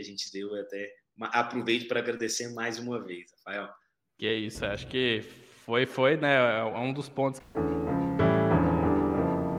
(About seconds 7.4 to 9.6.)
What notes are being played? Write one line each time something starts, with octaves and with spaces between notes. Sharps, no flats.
E2 D3 A3 C#4
C#2 C#3 F3
A2 E3 G3 C#4 E4
E1 E2 D3 F3 C#4
E2 D3 G3 D4
F2 C#3 F3 A#3 E4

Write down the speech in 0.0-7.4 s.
a gente deu até aproveito para agradecer mais uma vez, Rafael. Que é isso, acho que foi, foi, né, é um dos pontos